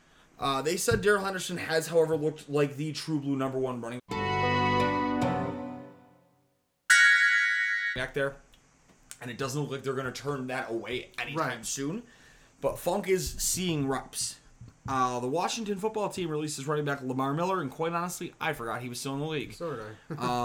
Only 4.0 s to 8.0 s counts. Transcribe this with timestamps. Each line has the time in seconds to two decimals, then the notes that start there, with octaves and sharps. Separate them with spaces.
4.11 G1 F#4 A4 B5
4.43 B3
4.80 D4
5.21 F#2 C3 F3
6.90 F6 F#6 G#6 A#6 B6 C#7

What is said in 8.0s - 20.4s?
back there, and it doesn't look like they're going to turn that away anytime Right. soon. But Funk is seeing reps. Uh, the Washington football team releases running back Lamar Miller, and quite honestly, I forgot he was still in the league. so did I.